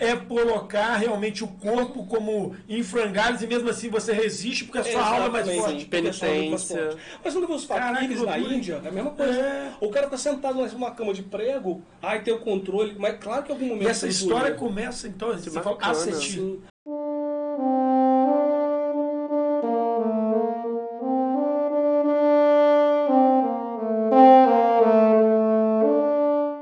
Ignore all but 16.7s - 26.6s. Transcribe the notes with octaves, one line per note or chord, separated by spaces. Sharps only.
D4
C4
D4
D4
D4
A#3
A3
A#3
A#3
C4
D4
D4
D4
C4
A#3
A3
C4
A#3
A3
A3
D4